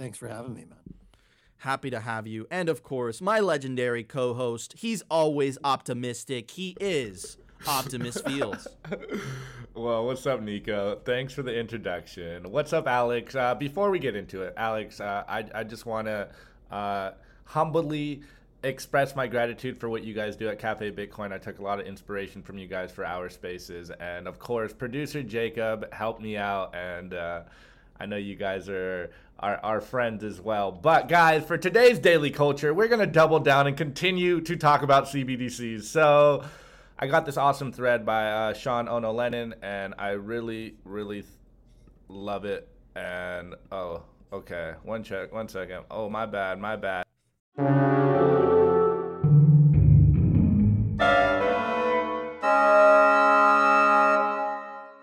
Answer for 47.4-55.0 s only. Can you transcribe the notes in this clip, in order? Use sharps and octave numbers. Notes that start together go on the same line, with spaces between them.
C#3 D4 F#4 G4
F2 A4
D3 E3
C#2 G2 A#2 D3
F1 F2 B2 D#3
G#3 A#3 C#4
G#1
G2 C#4 D5 E5 F5
D#2 A3 B4
G#3 C#4 D#5 E6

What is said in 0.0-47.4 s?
Thanks for having me, man. Happy to have you. And of course, my legendary co host. He's always optimistic. He is Optimus Fields. Well, what's up, Nico? Thanks for the introduction. What's up, Alex? Uh, before we get into it, Alex, uh, I, I just want to uh, humbly express my gratitude for what you guys do at Cafe Bitcoin. I took a lot of inspiration from you guys for our spaces. And of course, producer Jacob helped me out. And uh, I know you guys are, are, are friends as well. But, guys, for today's daily culture, we're to double down and continue to talk about CBDCs. So. I got this awesome thread by uh, Sean Ono Lennon, and I really, really th- love it. And oh, okay, one check, one second. Oh, my bad, my bad.